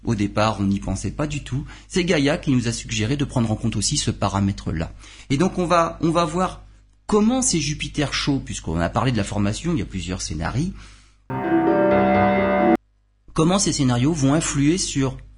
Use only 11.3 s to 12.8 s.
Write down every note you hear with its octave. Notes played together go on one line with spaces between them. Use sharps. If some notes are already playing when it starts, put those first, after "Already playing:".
Already playing: C2 C3
E3
G3
C2
C2
G3
A#2 E3